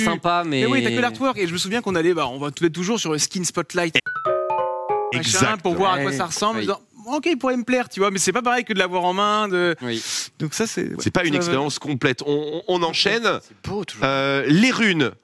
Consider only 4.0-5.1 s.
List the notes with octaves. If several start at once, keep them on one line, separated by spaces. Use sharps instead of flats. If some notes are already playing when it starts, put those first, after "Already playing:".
F#6
E6
F#4 C#5 D#5 D#6
A5
C5 C6
G#4 G#5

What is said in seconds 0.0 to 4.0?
sympa, mais. Mais oui, t'as que l'artwork. Et je me souviens qu'on allait, bah, on va être toujours sur le skin spotlight